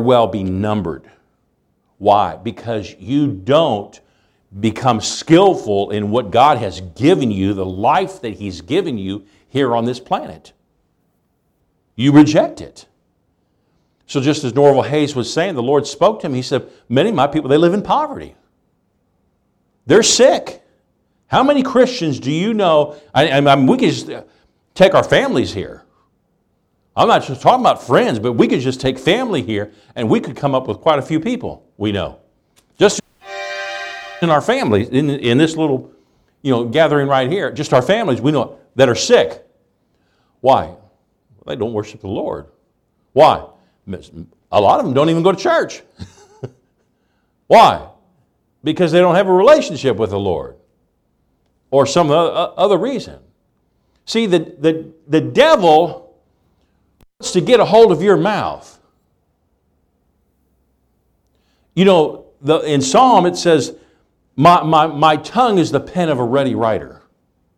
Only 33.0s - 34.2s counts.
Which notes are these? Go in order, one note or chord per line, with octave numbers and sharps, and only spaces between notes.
F4 G4 D5 D#6 G6 A#6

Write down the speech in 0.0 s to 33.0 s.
well be numbered. Why? Because you don't become skillful in what God has given you, the life that He's given you here on this planet. You reject it. So, just as Norval Hayes was saying, the Lord spoke to him. He said, Many of my people, they live in poverty. They're sick. How many Christians do you know? I, I mean, we can just take our families here. I'm not just talking about friends, but we could just take family here and we could come up with quite a few people we know just